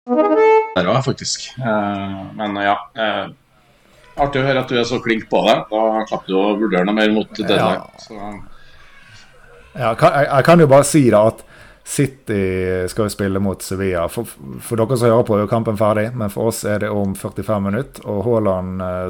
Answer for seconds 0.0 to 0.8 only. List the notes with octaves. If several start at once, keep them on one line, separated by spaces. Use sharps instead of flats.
B3
D#4
G#4
D#4
A4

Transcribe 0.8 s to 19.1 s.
der òg, faktisk. Eh, men ja. Eh, artig å høre at du er så klink på det. Da slapp du å vurdere noe mer mot. Så, Ja, jeg, jeg kan jo bare si da at City skal jo spille mot Sevilla. For, for dere som hører på, er jo kampen ferdig, men for oss er det om 45 minutter, og Haaland eh,